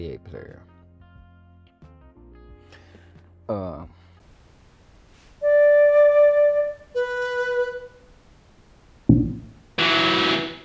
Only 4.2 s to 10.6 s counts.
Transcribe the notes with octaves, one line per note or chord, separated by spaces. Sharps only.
D5
B4
A#1
E3 F#3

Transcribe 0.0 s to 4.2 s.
NBA player. Uh,